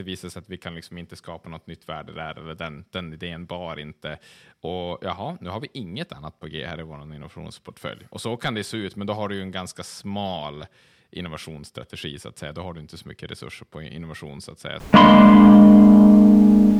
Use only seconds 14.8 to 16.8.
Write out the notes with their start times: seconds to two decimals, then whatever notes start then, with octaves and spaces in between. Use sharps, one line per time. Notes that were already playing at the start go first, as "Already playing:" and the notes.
14.94 G#3 A#3 D4 B5 C6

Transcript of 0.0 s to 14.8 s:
Det visar sig att vi kan liksom inte skapa något nytt värde där, eller den, den idén bar inte. Och jaha, nu har vi inget annat på G här i vår innovationsportfölj. Och så kan det se ut, men då har du ju en ganska smal innovationsstrategi, så att säga. Då har du inte så mycket resurser på innovation, så att säga.